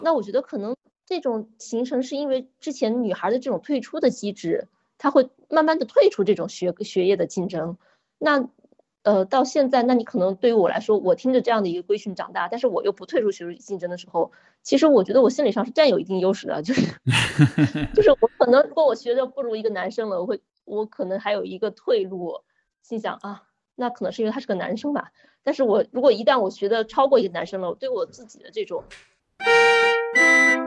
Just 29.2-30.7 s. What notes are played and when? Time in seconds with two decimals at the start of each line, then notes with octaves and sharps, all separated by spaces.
29.42 A#4 G5
30.15 C4 E4 B6